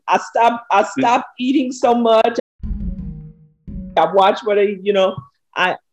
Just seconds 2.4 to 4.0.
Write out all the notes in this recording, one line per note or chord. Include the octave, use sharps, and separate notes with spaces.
G#3
F#3
D#3
F#3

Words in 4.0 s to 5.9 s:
I watched what I you know I